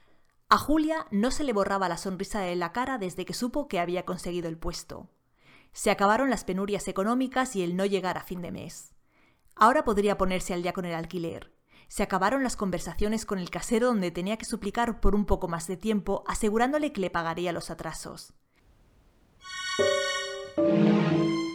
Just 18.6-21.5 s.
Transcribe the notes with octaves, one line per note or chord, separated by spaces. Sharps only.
C#6 F#6 A#6
G4 C#5 D5
D#3 F3 G#3 E4 D5
E4 C6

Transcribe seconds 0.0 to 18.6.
A Julia no se le borraba la sonrisa de la cara desde que supo que había conseguido el puesto. Se acabaron las penurias económicas y el no llegar a fin de mes. Ahora podría ponerse al día con el alquiler. Se acabaron las conversaciones con el casero donde tenía que suplicar por un poco más de tiempo, asegurándole que le pagaría los atrasos.